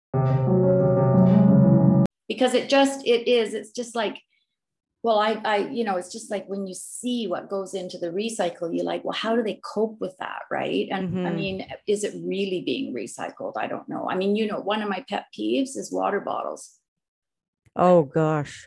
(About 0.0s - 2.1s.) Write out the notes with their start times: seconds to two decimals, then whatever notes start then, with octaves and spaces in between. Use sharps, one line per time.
0.14 C3
0.30 C3
0.47 F#3
0.63 C#4
0.80 C3
0.97 C3
1.14 F#2
1.30 G#3
1.48 C#3
1.64 E3
1.80 F#2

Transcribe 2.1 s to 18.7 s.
because it just it is it's just like well i i you know it's just like when you see what goes into the recycle you're like well how do they cope with that right and i Mhm. mean is it really being recycled i don't know i mean you know one of my pet peeves is water bottles Oh gosh.